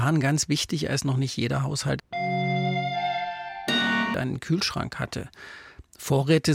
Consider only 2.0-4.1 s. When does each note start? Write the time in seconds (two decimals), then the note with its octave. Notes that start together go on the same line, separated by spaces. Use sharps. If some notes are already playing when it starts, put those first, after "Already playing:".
2.13 C#3 F#3 F5
2.94 G5 A5
3.68 G3 A#3 A#5 C#6 D6 F#6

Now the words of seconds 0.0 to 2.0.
waren ganz wichtig, als noch nicht jeder Haushalt